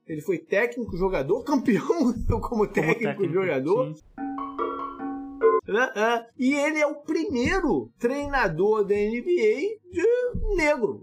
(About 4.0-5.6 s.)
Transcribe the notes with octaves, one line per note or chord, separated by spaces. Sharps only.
C#4
C#6
F4 G#4 B4 D6
C#6
C#4
F#4 A4 C5